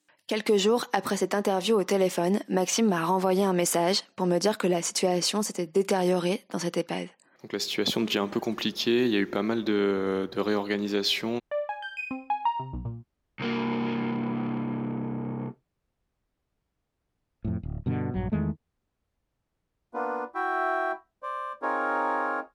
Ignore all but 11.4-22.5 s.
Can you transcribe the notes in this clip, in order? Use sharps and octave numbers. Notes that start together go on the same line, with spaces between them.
D5
G#5
G6
D#7
C4
G#5
A#5
C3
B1
A#2
C2 A#3
F2 A2
D1
G2 B2 D3
A#1 G2 F#3
E2 D#3 G#3 A3
A#3 B3 D4 F4 B4
E4 F#4 E5 G5
C5 D5
C4 D#4 F4 G#4 A#4 C#5